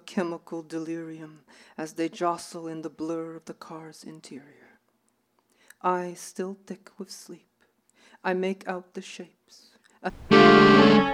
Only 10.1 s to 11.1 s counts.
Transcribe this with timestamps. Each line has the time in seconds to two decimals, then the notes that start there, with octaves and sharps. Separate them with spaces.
10.32 D3 G#3 A3 F4 G4
10.73 C#4 A4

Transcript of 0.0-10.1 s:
chemical delirium as they jostle in the blur of the car's interior. I still thick with sleep. I make out the shapes, a